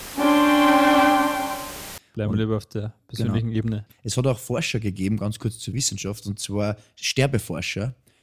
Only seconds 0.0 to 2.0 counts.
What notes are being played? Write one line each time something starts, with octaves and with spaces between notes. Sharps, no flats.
C#4 D4 G5 C6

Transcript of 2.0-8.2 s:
Bleiben wir lieber auf der persönlichen Ebene. Es hat auch Forscher gegeben, ganz kurz zur Wissenschaft, und zwar Sterbeforscher,